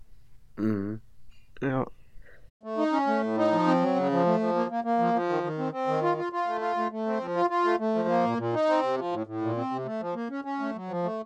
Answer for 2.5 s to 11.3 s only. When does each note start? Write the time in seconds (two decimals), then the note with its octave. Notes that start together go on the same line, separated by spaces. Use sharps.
2.63 A3
2.78 D#4
2.92 C#4
3.07 A3
3.22 A2
3.37 D#4
3.52 F3
3.66 C4
3.81 F#3
3.96 C#3
4.11 F3
4.26 A3
4.40 F3
4.55 A#3
4.70 A#3
4.84 A#3
4.99 F3
5.14 F3
5.29 D#3
5.43 D#3
5.58 C4
5.72 C4
5.87 D#3
6.03 F4
6.17 F4
6.33 F4
6.47 A3
6.61 F4
6.76 A3
6.91 A3
7.06 C4
7.21 F3
7.35 F4
7.50 F4
7.64 A3
7.79 A3
7.95 F3
8.08 A#3
8.24 A#2
8.38 A#2
8.53 D#4
8.69 C4
8.83 C3
8.98 F3
9.12 A2
9.27 A2
9.42 A#2
9.57 C4
9.71 C3
9.85 A3
10.01 F3
10.15 A#3
10.30 C#4
10.45 C#4
10.60 A3
10.75 F#3
10.89 F3
11.03 A3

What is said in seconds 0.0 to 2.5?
Mhm. Ja.